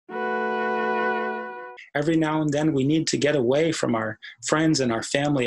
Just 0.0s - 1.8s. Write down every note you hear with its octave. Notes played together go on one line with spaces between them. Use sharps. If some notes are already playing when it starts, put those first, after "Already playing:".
A3 F#4 B4